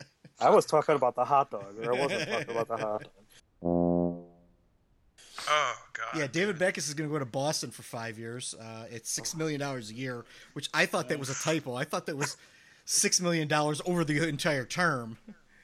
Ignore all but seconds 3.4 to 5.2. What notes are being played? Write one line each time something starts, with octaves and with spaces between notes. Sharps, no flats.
F2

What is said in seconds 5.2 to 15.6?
Oh god. yeah, David Backes is going to go to Boston for five years. Uh, it's six million dollars a year, which I thought that was a typo. I thought that was six million dollars over the entire term